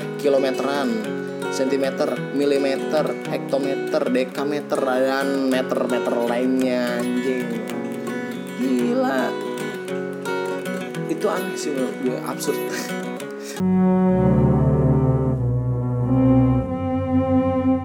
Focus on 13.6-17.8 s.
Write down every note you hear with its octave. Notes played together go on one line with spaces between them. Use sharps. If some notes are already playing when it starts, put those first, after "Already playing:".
Already playing: G1 F#2 F#3
D2 C3
C2 B2
C4
G1 F#2 C4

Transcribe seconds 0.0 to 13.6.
kilometeran sentimeter milimeter hektometer dekameter dan meter-meter lainnya anjing. Gila. Itu aneh sih menurut gue absurd.